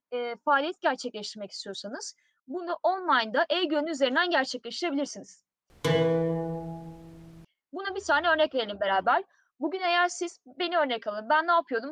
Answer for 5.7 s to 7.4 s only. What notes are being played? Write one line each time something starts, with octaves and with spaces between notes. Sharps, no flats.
E3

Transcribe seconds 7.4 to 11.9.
Buna bir tane örnek verelim beraber. Bugün eğer siz beni örnek alın. Ben ne yapıyordum?